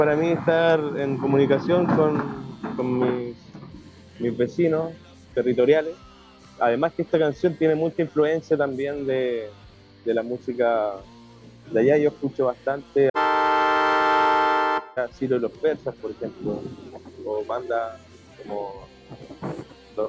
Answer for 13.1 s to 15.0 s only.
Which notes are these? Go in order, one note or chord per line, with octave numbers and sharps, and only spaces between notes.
D#4 G4 A4 A#4 A5 C6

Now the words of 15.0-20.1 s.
a Ciro y los Persas, por ejemplo, o bandas como Los